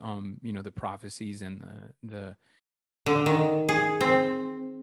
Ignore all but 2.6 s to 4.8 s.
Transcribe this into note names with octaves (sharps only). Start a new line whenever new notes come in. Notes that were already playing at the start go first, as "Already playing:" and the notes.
D3
D#3
G#4
C4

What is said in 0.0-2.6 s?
um you know the prophecies and the the